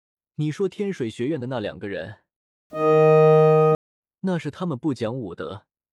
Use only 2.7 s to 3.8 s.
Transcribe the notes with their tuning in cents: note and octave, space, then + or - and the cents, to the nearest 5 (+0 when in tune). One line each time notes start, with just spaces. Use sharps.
D#3 +0 D#5 +0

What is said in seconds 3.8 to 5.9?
那是他们不讲武德，